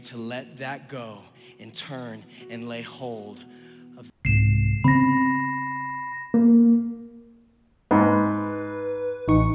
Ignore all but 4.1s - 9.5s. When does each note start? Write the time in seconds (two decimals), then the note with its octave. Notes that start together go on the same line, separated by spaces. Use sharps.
4.25 C2 G#2 C7 E7
4.84 C#3 B3 C4 B5 A#6
6.34 A#3
7.91 G#2 B4
9.28 A1 D#4 C#6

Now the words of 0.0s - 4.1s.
to let that go and turn and lay hold of